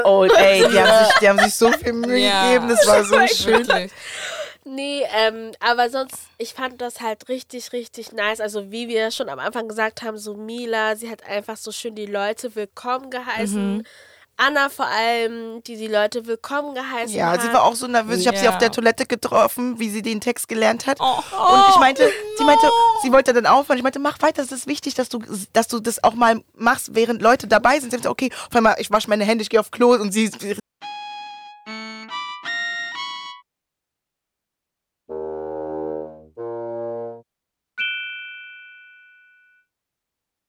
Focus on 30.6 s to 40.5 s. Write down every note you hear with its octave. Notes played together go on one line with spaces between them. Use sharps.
G#5
A3 C#7
B5 D6
F5 A#6
B5 C#6
D#2
A#2
F#6 D7 E7 G7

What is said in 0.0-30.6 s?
Oh, ey, die haben, sich, die haben sich so viel Mühe Ja. gegeben, das war so schön. Nee, ähm, aber sonst, ich fand das halt richtig, richtig nice. Also wie wir schon am Anfang gesagt haben, so Mila, sie hat einfach so schön die Leute willkommen geheißen. Mhm. Anna vor allem, die die Leute willkommen geheißen Ja, hat. sie war auch so nervös. Ich habe sie Ja. auf der Toilette getroffen, wie sie den Text gelernt hat. Oh. Und ich meinte, sie meinte, sie wollte dann aufhören. Ich meinte, mach weiter, es ist wichtig, dass du, dass du das auch mal machst, während Leute dabei sind. Sie meinte, okay, auf einmal, ich wasche meine Hände, ich gehe auf Klo und sie,